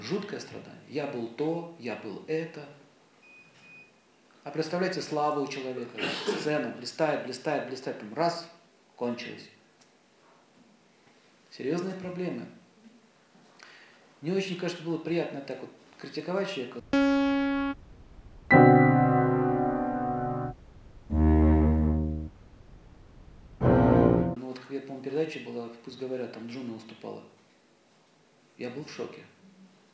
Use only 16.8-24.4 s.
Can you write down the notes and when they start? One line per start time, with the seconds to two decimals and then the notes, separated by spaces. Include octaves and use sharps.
16.93 C#4
18.51 B2 D3 C4 B6
21.13 D#2
23.61 A#1 E2 C3 F3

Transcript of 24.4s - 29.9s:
но вот, я, по-моему, передача была, пусть говорят, там Джуна выступала. Я был в шоке.